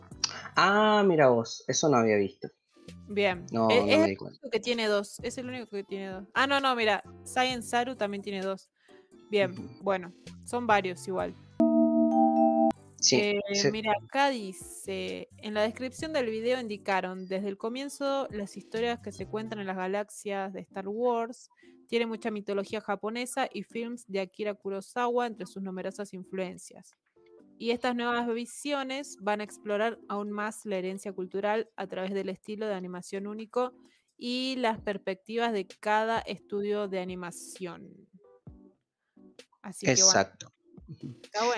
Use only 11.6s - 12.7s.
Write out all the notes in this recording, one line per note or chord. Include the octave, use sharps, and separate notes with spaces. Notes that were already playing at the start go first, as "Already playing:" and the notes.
Already playing: A#3 D#4 E5
G5
E5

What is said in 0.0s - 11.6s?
Ah, mira vos, eso no había visto. Bien. No, E- no es me el di cuenta. único que tiene dos. Es el único que tiene dos. Ah, no, no, mira. Science Saru también tiene dos. Bien, bueno. Son varios igual.